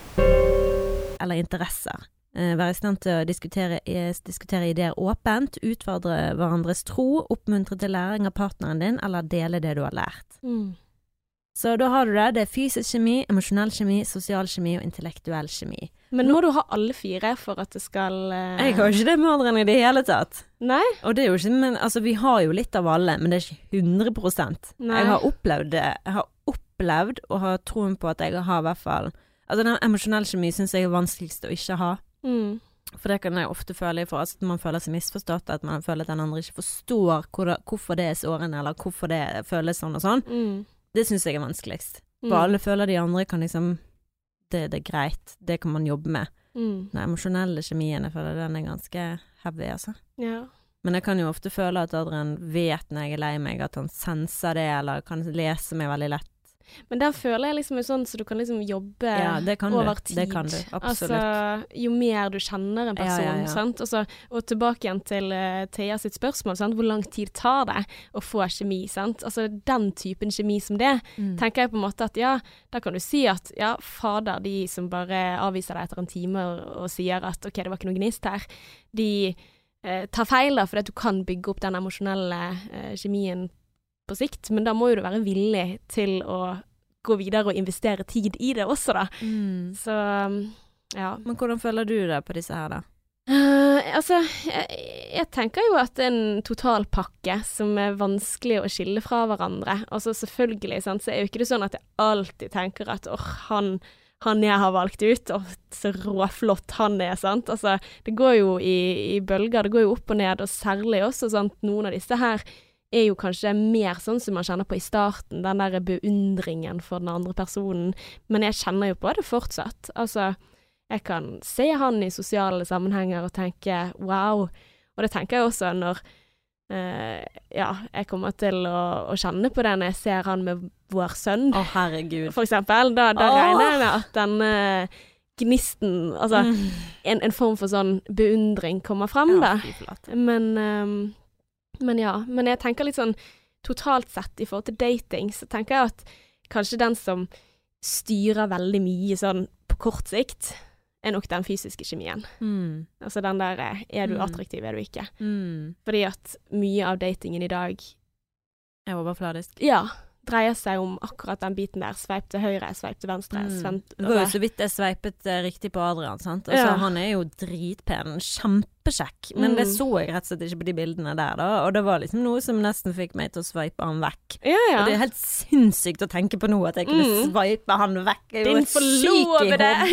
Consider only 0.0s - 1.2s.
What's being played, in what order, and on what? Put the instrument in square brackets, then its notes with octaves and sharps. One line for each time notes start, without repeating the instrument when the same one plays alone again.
[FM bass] D1 [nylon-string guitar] G3 C5 C#5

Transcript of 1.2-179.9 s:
eller interesser. Eh, være i stand til å diskutere, eh, diskutere ideer åpent, utfordre hverandres tro, oppmuntre til læring av partneren din, eller dele det du har lært. Mm. Så da har du det. Det er fysisk kjemi, emosjonell kjemi, sosial kjemi og intellektuell kjemi. Men nå må du ha alle fire for at det skal uh... Jeg har ikke det med Adrian i det hele tatt. Nei? Og det er jo ikke Men altså, vi har jo litt av alle, men det er ikke 100 Nei. Jeg har opplevd det. Jeg har opplevd og har troen på at jeg har i hvert fall Altså, den emosjonelle kjemi syns jeg er vanskeligst å ikke ha. Mm. For det kan jeg ofte føle for at man føler seg misforstått, at man føler at den andre ikke forstår hvor, hvorfor det er sårende, eller hvorfor det føles sånn og sånn. Mm. Det syns jeg er vanskeligst. Mm. For alle føler de andre kan liksom det, det er greit, det kan man jobbe med. Mm. Den emosjonelle kjemien, jeg føler den er ganske heavy, altså. Ja. Men jeg kan jo ofte føle at Adrian vet når jeg er lei meg, at han senser det, eller kan lese meg veldig lett. Men den føler jeg liksom er sånn så du kan liksom jobbe Ja, det kan over tid. Det kan du, absolutt. Altså, jo mer du kjenner en person, ja, ja. sant. Og, og tilbake igjen til uh, Thea sitt spørsmål, sant. Hvor lang tid tar det å få kjemi, sant. Altså den typen kjemi som det, Mm. tenker jeg på en måte at ja, da kan du si at ja, fader, de som bare avviser deg etter en time og, og sier at ok, det var ikke noe gnist her, de eh, tar feil da, fordi at du kan bygge opp den emosjonelle eh, kjemien på sikt, men da må jo du være villig til å gå videre og investere tid i det også, da. Mm. Så ja. Men hvordan føler du det på disse her, da? Uh, altså, jeg, jeg tenker jo at en totalpakke som er vanskelig å skille fra hverandre. Altså selvfølgelig, sant, så er jo ikke det sånn at jeg alltid tenker at åh, han, han jeg har valgt ut, åh, så råflott han er, sant. Altså, det går jo i, i bølger, det går jo opp og ned, og særlig også sant, noen av disse her er jo kanskje mer sånn som man kjenner på i starten, den der beundringen for den andre personen, men jeg kjenner jo på det fortsatt. Altså, jeg kan se han i sosiale sammenhenger og tenke wow, og det tenker jeg også når Uh, ja, jeg kommer til å, å kjenne på det når jeg ser han med vår sønn, Å, herregud. for eksempel. Da, da oh. regner jeg med at den uh, gnisten, altså Mm. en, en form for sånn beundring kommer frem, Ja, da. Men, ehm, men ja. Men jeg tenker litt sånn totalt sett i forhold til dating, så tenker jeg at kanskje den som styrer veldig mye sånn på kort sikt, er nok den fysiske kjemien. Mm. Altså den der eh, er du Mm. attraktiv, er du ikke? Mm. Fordi at mye av datingen i dag, Er overfladisk. ja, dreier seg om akkurat den biten der. Sveip til høyre, sveip til venstre. Mm. Sveip, Det var jo så vidt jeg sveipet eh, riktig på Adrian, sant. Altså, Ja. Han er jo dritpen, kjempekjekk, men det Mm. så jeg rett og slett ikke på de bildene der, da. Og det var liksom noe som nesten fikk meg til å sveipe han vekk. ja, ja. Og det er helt sinnssykt å tenke på nå, at jeg kunne Mm. sveipe han vekk. Jeg er Din forlovede!